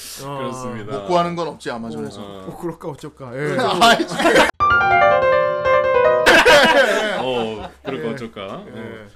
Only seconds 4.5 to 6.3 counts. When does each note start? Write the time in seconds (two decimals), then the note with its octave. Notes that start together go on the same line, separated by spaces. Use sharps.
4.60 D6
4.70 F6
4.81 G5
4.91 F5
5.01 D5
5.11 C5
5.22 C5
5.32 D5
5.65 C5
5.73 D5
5.84 C5
5.94 B4
6.04 D#5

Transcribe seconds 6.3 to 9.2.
어 그럴까 어쩔까. 어.